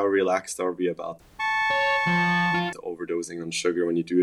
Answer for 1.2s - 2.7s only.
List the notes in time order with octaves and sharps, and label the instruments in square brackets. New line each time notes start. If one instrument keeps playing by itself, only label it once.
[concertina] A5 C#6
[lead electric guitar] C#5
F3
F4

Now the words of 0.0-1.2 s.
relaxed are we about